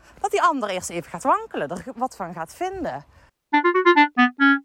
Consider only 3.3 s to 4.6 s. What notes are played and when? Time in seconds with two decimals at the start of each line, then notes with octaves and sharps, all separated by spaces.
3.53 D4
3.64 F4
3.75 F#4
3.86 F4
3.96 D4
4.18 B3
4.40 C#4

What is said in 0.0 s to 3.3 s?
dat die ander eerst even gaat wankelen, er wat van gaat vinden.